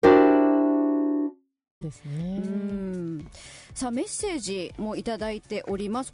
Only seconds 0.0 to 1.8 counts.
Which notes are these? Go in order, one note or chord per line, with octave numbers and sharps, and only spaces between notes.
D4 E4 F#4 G4 A#4 C5